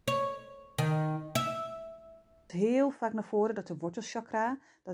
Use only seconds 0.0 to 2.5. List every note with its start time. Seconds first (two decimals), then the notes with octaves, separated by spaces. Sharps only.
0.08 C#5
0.78 D#3
1.35 E5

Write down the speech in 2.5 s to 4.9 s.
heel vaak naar voren dat de wortelchakra, dat